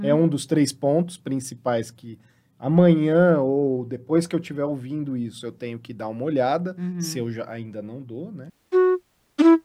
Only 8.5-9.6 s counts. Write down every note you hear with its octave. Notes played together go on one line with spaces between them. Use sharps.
F#4
D4
E4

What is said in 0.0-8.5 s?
É um dos três pontos principais que amanhã ou depois que eu estiver ouvindo isso, eu tenho que dar uma olhada, Uhum. se eu já, ainda não dou, né?